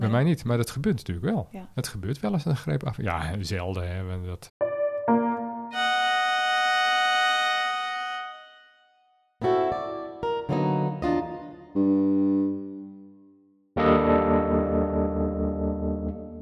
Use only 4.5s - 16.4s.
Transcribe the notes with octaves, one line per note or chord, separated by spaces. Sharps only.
D5
A#3
D#5 F#5
B3 C4 E4 F#4 A4
D5
A#4
D3 F#3 A#3 B3 D4 D#4
E2 D4 F4 D#5
G2
D#2 G3 A#3 D4 A4 D#5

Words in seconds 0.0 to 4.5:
Bij mij niet, maar dat gebeurt natuurlijk wel. Ja. Het gebeurt wel eens een greep af. Ja, zelden hebben dat.